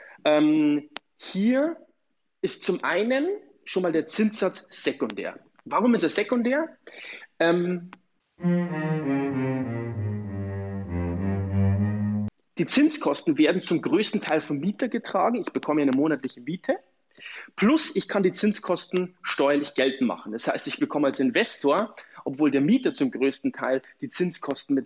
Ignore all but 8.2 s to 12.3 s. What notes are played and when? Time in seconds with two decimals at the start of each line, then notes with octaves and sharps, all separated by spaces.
8.42 F3
8.73 D#3
9.04 C#3
9.34 C3
9.65 A#2
9.95 G#2
10.27 G2
10.87 F2
11.19 G2
11.49 G2
11.79 G#2